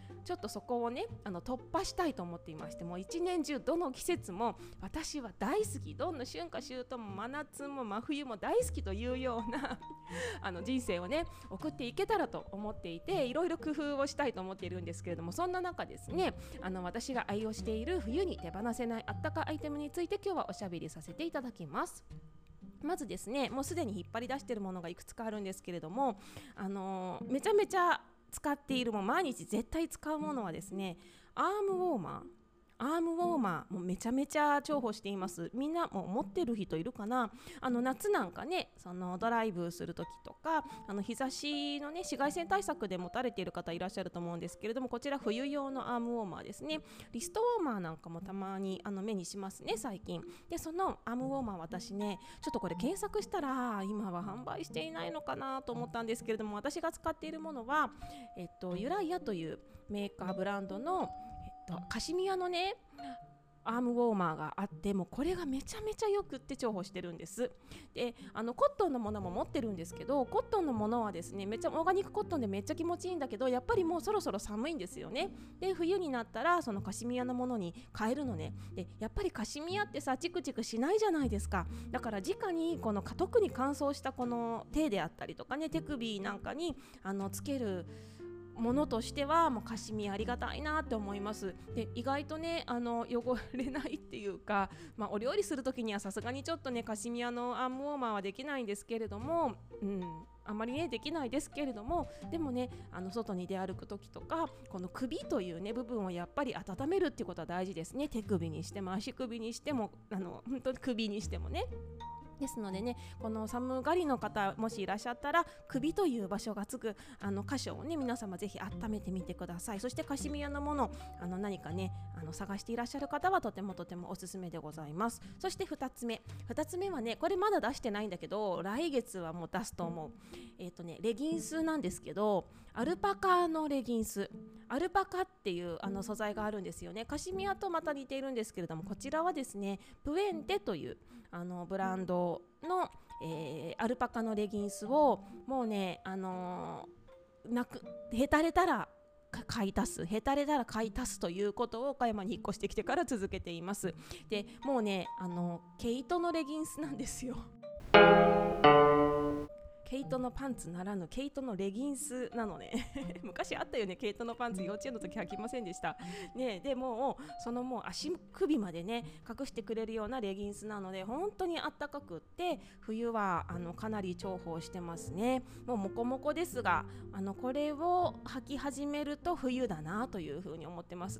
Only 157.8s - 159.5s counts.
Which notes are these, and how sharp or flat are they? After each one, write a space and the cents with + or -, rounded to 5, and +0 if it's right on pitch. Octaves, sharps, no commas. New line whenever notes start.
F3 -40 G#3 -45 G#4 +0
D3 +0 D4 -25 F#5 +0